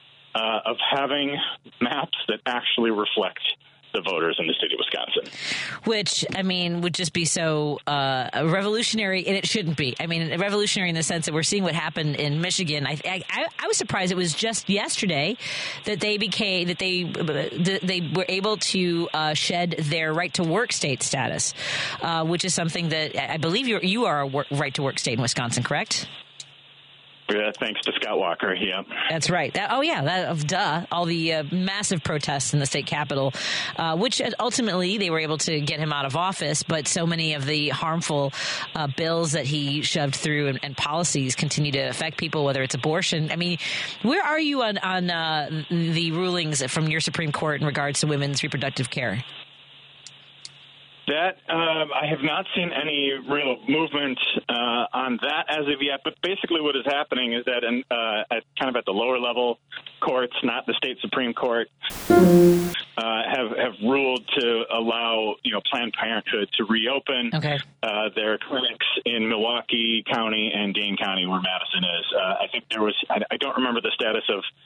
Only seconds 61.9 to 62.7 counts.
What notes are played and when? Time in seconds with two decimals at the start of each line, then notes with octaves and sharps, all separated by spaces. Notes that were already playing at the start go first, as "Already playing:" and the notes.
62.10 F4
62.16 F#3
62.23 F3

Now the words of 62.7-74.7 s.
uh, have have ruled to allow you know Planned Parenthood to reopen okay. uh, their clinics in Milwaukee County and Dane County, where Madison is. Uh, I think there was I, I don't remember the status of